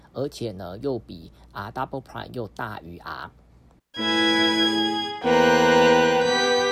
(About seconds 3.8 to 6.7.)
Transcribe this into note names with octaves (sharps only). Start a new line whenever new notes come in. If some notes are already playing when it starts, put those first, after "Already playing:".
A2 E4 B4 G#5 G#6
G#4
E2 A#3 B4 C5 G5 A#5 F#6
B3 G4 G6 B6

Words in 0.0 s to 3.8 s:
而且呢，又比 R double prime 又大于 R。